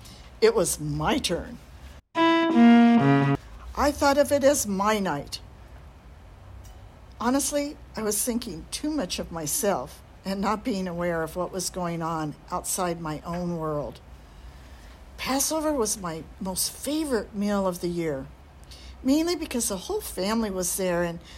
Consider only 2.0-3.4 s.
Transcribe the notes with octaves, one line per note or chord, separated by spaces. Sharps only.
E4
A#3
C#3